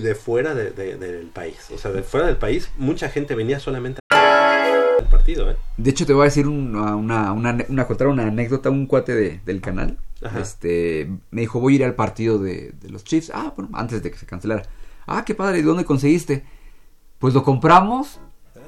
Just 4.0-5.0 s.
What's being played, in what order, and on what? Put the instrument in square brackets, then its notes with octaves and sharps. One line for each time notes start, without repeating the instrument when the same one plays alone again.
[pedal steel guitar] C#4 E4 F6 [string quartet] G#4 [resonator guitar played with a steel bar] D5 A5
[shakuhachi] B4